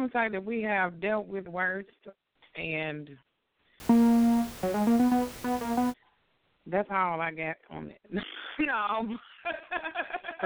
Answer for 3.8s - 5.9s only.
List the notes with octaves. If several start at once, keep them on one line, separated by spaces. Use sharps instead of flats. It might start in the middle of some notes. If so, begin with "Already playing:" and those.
A#3
F#3
G#3
A#3
B3
B3
B3
A#3
B3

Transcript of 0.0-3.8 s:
excited that we have dealt with words, and